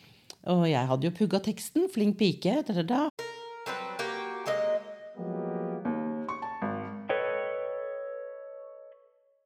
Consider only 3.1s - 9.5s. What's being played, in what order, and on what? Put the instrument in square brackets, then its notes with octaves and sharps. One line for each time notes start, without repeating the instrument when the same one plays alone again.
[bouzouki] A#4
F#3 G3 C4 B4
A#3 F#4 G4
F#3 G#3 A#3 D#5
[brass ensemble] F3 F#3 G#3 A#3 B3 G4
[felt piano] D#2
C#6
A5
G#1
[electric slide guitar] A4 B4 C#5 D#5 G5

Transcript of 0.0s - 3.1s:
Og jeg hadde jo pugga teksten. Flink pike. Da, da.